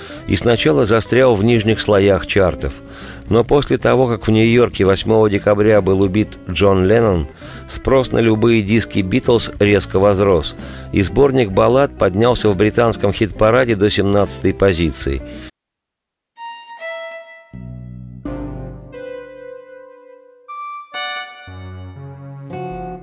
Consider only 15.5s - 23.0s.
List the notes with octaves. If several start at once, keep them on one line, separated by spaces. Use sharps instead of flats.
A#5
E5
B1
G#1 C3 F3 D4
B4 C5
D6
D5 F#5
F#2
C#3
F3 F#4
G1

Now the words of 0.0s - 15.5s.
и сначала застрял в нижних слоях чартов. Но после того, как в Нью-Йорке 8 декабря был убит Джон Леннон, спрос на любые диски «Битлз» резко возрос, и сборник баллад поднялся в британском хит-параде до 17-й позиции.